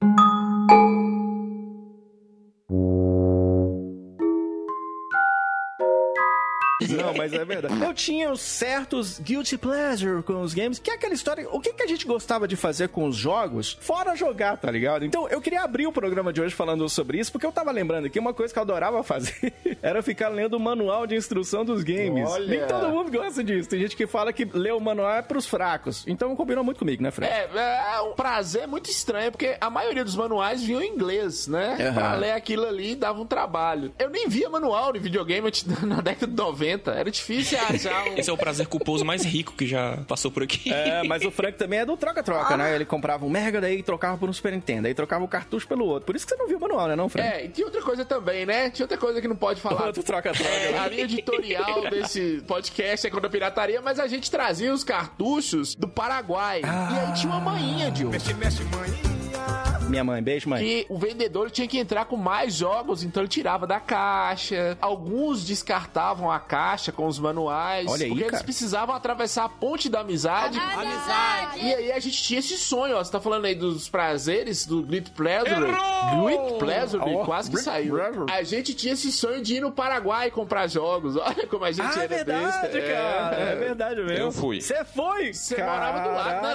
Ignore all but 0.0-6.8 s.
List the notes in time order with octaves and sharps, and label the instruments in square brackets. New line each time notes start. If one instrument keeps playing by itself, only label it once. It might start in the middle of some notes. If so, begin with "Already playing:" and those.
[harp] G#3
[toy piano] D#6
A4 G#5
[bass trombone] F#2
[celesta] E4 G#4
C6
G5 F6 F#6
F#4 C5 D#5 A#5
B5 C6 D#6 G#6 B6
C#6 D#6 G6 E7